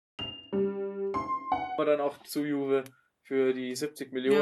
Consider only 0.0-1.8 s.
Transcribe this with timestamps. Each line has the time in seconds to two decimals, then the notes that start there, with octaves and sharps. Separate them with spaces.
0.19 F7
0.53 G3
1.14 C6
1.52 F#5